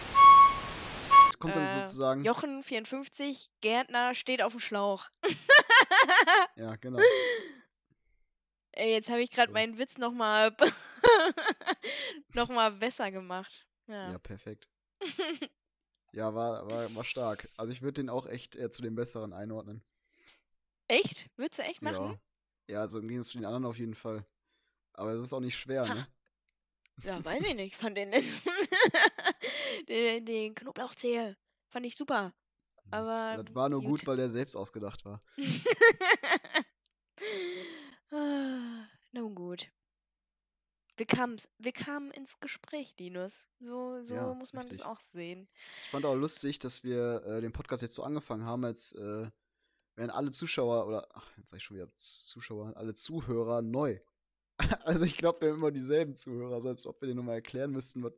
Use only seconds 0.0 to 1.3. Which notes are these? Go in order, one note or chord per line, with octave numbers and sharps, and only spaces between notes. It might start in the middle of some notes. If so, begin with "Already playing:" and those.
C#6
C#6